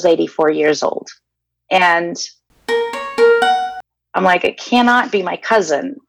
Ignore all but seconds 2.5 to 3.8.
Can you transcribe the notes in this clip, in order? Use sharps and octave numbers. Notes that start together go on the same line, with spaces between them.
A#4
C#5
A#4
F#5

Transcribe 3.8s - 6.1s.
I'm like, it cannot be my cousin.